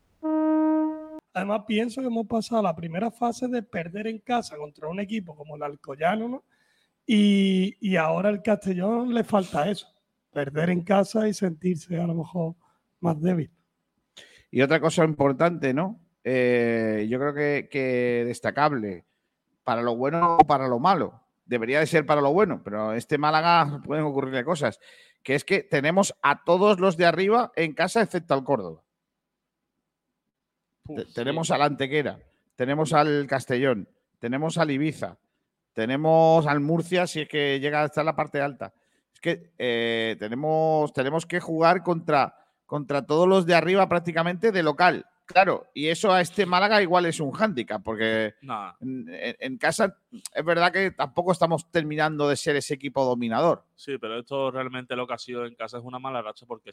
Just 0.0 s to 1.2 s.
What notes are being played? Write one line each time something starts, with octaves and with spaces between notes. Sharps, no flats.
D#4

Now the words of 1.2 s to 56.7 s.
Además pienso que hemos pasado la primera fase de perder en casa contra un equipo como el Alcoyano, ¿no? Y, y ahora el Castellón le falta eso, perder en casa y sentirse a lo mejor más débil. Y otra cosa importante, ¿no? Eh, yo creo que, que destacable para lo bueno o para lo malo. Debería de ser para lo bueno, pero este Málaga pueden ocurrirle cosas. Que es que tenemos a todos los de arriba en casa, excepto al Córdoba. Te- tenemos al Antequera, tenemos al Castellón, tenemos al Ibiza, tenemos al Murcia, si es que llega hasta la parte alta. Es que eh, tenemos, tenemos que jugar contra, contra todos los de arriba prácticamente de local. Claro, y eso a este Málaga igual es un hándicap, porque en casa es verdad que tampoco estamos terminando de ser ese equipo dominador. Sí, pero esto realmente lo que ha sido en casa es una mala racha porque